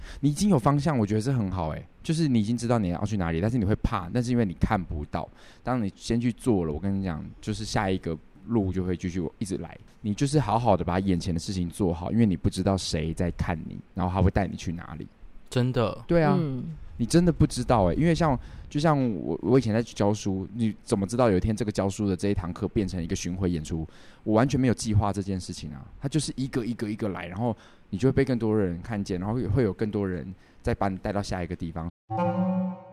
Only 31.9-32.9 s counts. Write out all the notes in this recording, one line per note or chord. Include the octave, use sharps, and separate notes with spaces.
A2
F3
A2
F#3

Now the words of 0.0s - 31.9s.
你已经有方向，我觉得是很好诶，就是你已经知道你要去哪里，但是你会怕，但是因为你看不到。当你先去做了，我跟你讲，就是下一个路就会继续一直来。你就是好好的把眼前的事情做好，因为你不知道谁在看你，然后他会带你去哪里。真的，对啊。嗯你真的不知道哎、欸，因为像就像我我以前在教书，你怎么知道有一天这个教书的这一堂课变成一个巡回演出？我完全没有计划这件事情啊，它就是一个一个一个来，然后你就会被更多人看见，然后也会有更多人再把你带到下一个地方。